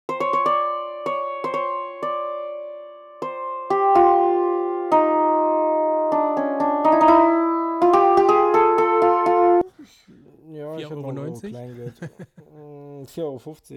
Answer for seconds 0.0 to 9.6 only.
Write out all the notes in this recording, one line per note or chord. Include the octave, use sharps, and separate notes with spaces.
C5
C#5
C#5
D5
C#5
C5
C#5
D5
C5
G4
F4
D#4
D4
C#4
D4
D#4
E4
D#4
E4
F4
G4
G4
G#4
A4
A4
F4
F4